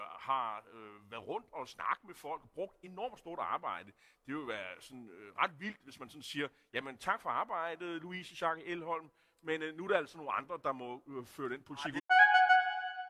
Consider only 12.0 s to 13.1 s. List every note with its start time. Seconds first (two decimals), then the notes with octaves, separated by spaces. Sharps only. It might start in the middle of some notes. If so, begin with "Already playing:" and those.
12.10 F#5
12.19 G#5
12.34 F#5
12.49 F#5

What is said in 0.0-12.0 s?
har øh, været rundt og snakket med folk og brugt enormt stort arbejde. Det vil være sådan, øh, ret vildt, hvis man sådan siger, jamen tak for arbejdet, Louise Jacques Elholm, men øh, nu er der altså nogle andre, der må øh, føre den politik Ej,